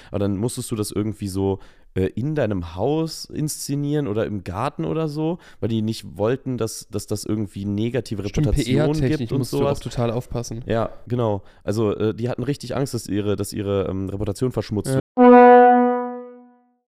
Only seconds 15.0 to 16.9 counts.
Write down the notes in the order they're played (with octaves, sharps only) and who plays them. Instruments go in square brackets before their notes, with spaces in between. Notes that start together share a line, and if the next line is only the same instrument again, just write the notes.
[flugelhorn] B3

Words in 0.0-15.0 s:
Aber dann musstest du das irgendwie so äh, in deinem Haus inszenieren oder im Garten oder so, weil die nicht wollten, dass, dass das irgendwie negative Stimmt, Reputation PR-technisch gibt und musst du auch sowas. total aufpassen. Ja, genau. Also äh, die hatten richtig Angst, dass ihre, dass ihre ähm, Reputation verschmutzt Ja.